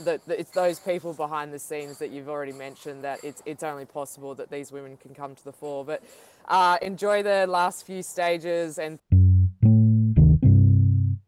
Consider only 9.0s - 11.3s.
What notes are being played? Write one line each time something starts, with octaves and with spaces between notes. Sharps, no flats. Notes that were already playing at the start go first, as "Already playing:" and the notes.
F#2
A2 A3
F#1 D2 C3 D#3
G2 C3 C4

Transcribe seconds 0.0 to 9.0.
it's those people behind the scenes that you've already mentioned that it's it's only possible that these women can come to the fore. But uh, enjoy the last few stages and